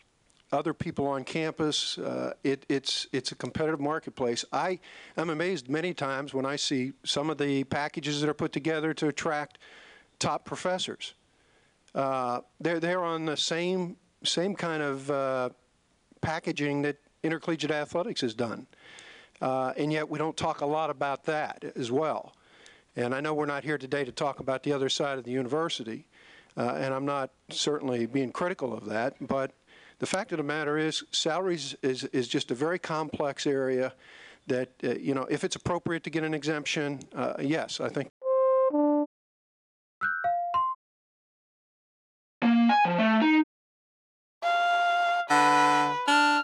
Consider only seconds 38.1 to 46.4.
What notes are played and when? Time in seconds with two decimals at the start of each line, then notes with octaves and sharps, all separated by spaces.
38.24 C5
38.71 D4
40.01 E6 F#6 G6
40.24 F5
40.54 C6
42.43 A#3
42.69 G#5
42.85 F3
42.99 A3
43.22 D#4
44.44 F5
45.30 D3 B4
46.08 D4 F6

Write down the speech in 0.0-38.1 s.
other people on campus. Uh, it, it's it's a competitive marketplace. I am amazed many times when I see some of the packages that are put together to attract top professors. Uh, they're they're on the same same kind of packaging that intercollegiate athletics has done, uh, and yet we don't talk a lot about that as well. And I know we're not here today to talk about the other side of the university, uh, and I'm not certainly being critical of that, but the fact of the matter is, salaries is, is just a very complex area that, uh, you know, if it's appropriate to get an exemption, uh, yes, I think